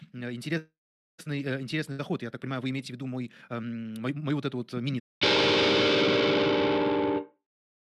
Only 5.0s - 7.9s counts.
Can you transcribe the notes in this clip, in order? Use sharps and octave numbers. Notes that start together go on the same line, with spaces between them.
D4 D#4 G4 G#4 A#4 C5